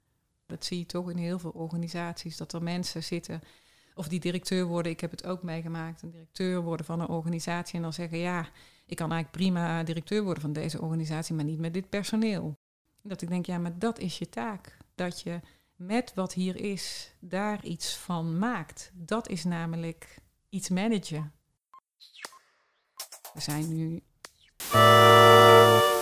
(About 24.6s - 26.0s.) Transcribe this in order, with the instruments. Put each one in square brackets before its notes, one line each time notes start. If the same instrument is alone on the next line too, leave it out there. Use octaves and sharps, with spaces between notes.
[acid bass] A2 [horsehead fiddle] F#4 A#4 [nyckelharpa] D5 [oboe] E5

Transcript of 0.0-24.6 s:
Dat zie je toch in heel veel organisaties, dat er mensen zitten of die directeur worden. Ik heb het ook meegemaakt, een directeur worden van een organisatie en dan zeggen ja, ik kan eigenlijk prima directeur worden van deze organisatie, maar niet met dit personeel. Dat ik denk ja, maar dat is je taak. Dat je met wat hier is, daar iets van maakt. Dat is namelijk iets managen. We zijn nu